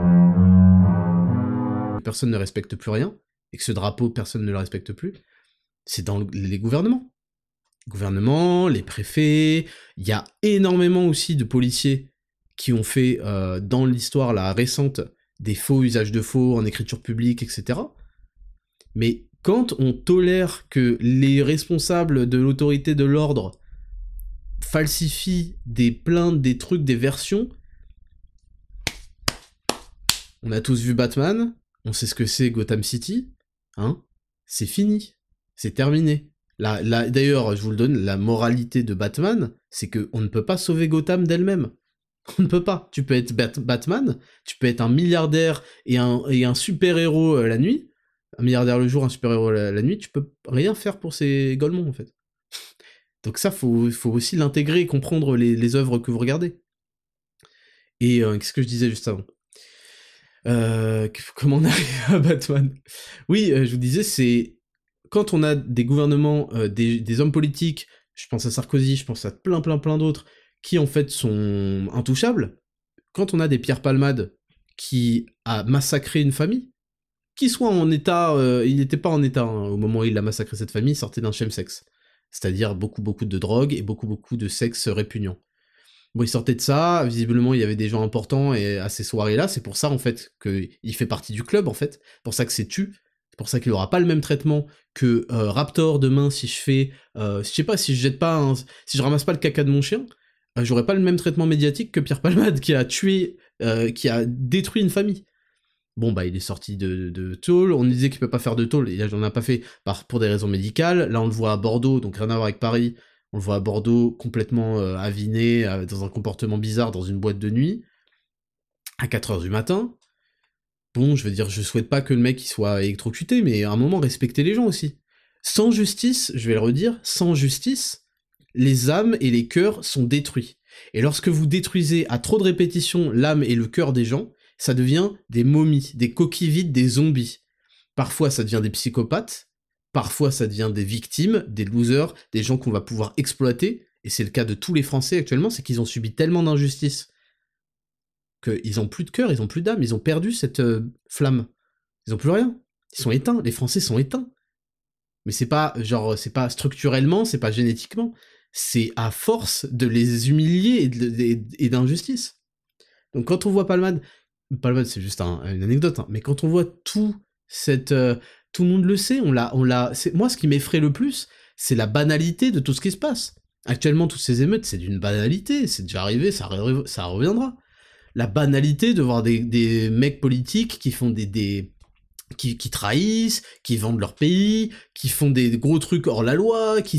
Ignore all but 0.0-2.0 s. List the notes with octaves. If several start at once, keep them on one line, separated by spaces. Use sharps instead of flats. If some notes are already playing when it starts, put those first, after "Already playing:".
Already playing: F2
F#2
F2 G#2
G#2 B2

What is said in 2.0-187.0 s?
personne ne respecte plus rien, et que ce drapeau, personne ne le respecte plus, c'est dans les gouvernements. Les gouvernements, les préfets, il y a énormément aussi de policiers qui ont fait euh, dans l'histoire la récente des faux usages de faux en écriture publique, etc. Mais quand on tolère que les responsables de l'autorité de l'ordre falsifient des plaintes, des trucs, des versions, on a tous vu Batman, on sait ce que c'est Gotham City, hein, c'est fini, c'est terminé. D'ailleurs, je vous le donne, la moralité de Batman, c'est qu'on ne peut pas sauver Gotham d'elle-même. On ne peut pas. Tu peux être Batman, tu peux être un milliardaire et un, et un super-héros euh, la nuit, un milliardaire le jour, un super-héros la, nuit, tu peux rien faire pour ces Golemons, en fait. Donc ça, faut, faut aussi l'intégrer et comprendre les, œuvres que vous regardez. Et euh, qu'est-ce que je disais juste avant? Euh, Comment on arrive à Batman? Oui, je vous disais, c'est quand on a des gouvernements, des, des hommes politiques, je pense à Sarkozy, je pense à plein plein plein d'autres, qui en fait sont intouchables, quand on a des Pierre Palmade qui a massacré une famille, qui soit en état, euh, il n'était pas en état hein, au moment où il a massacré cette famille, il sortait d'un chemsex. c'est-à-dire beaucoup beaucoup de drogue et beaucoup beaucoup de sexe répugnant. Bon, il sortait de ça, visiblement il y avait des gens importants et à ces soirées-là, c'est pour ça en fait qu'il fait partie du club en fait, pour ça que c'est tu, pour ça qu'il aura pas le même traitement que euh, Raptor demain si je fais, euh, je pas, si je jette pas, si je ramasse pas le caca de mon chien, j'aurais pas le même traitement médiatique que Pierre Palmade qui a tué, qui a détruit une famille. Bon bah il est sorti de, de tôle, on disait qu'il peut pas faire de tôle, là j'en ai pas fait par, pour des raisons médicales, là on le voit à Bordeaux, donc rien à voir avec Paris, on le voit à Bordeaux complètement euh, aviné, euh, dans un comportement bizarre dans une boîte de nuit, à 4h du matin. Bon, je veux dire, je souhaite pas que le mec il soit électrocuté, mais à un moment, respecter les gens aussi. Sans justice, je vais le redire, sans justice, les âmes et les cœurs sont détruits. Et lorsque vous détruisez à trop de répétitions l'âme et le cœur des gens, ça devient des momies, des coquilles vides, des zombies. Parfois, ça devient des psychopathes, Parfois, ça devient des victimes, des losers, des gens qu'on va pouvoir exploiter. Et c'est le cas de tous les Français actuellement, c'est qu'ils ont subi tellement d'injustices qu'ils ont plus de cœur, ils ont plus d'âme, ils ont perdu cette euh, flamme. Ils ont plus rien. Ils sont éteints. Les Français sont éteints. Mais c'est pas genre, c'est pas structurellement, c'est pas génétiquement. C'est à force de les humilier et d'injustice. Donc quand on voit Palmade, Palmade c'est juste une anecdote, hein, mais quand on voit tout euh, tout le monde le sait, on l'a, on l'a. Moi, ce qui m'effraie le plus, c'est la banalité de tout ce qui se passe. Actuellement, toutes ces émeutes, c'est d'une banalité, c'est déjà arrivé, ça, reviendra. La banalité de voir des, mecs politiques qui font des, des qui, trahissent, qui vendent leur pays, qui font des gros trucs hors la loi, qui